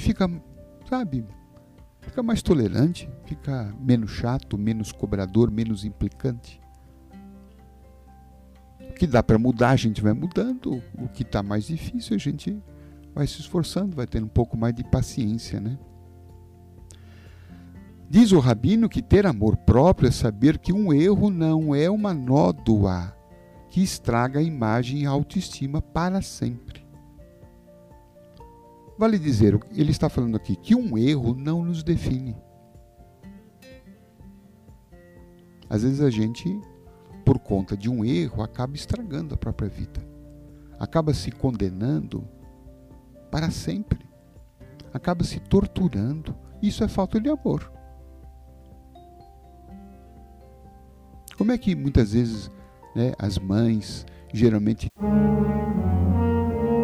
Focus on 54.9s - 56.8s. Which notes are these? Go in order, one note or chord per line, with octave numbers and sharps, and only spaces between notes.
D2 G#3
G#3
F2 F#3
A#3
D2 A#3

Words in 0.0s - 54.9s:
fica, sabe, fica mais tolerante, fica menos chato, menos cobrador, menos implicante. O que dá para mudar, a gente vai mudando. O que está mais difícil, a gente vai se esforçando, vai tendo um pouco mais de paciência, né? Diz o rabino que ter amor próprio é saber que um erro não é uma nódoa que estraga a imagem e a autoestima para sempre. Vale dizer, ele está falando aqui que um erro não nos define. Às vezes a gente, por conta de um erro, acaba estragando a própria vida. Acaba se condenando para sempre. Acaba se torturando. Isso é falta de amor. Como é que muitas vezes né, as mães geralmente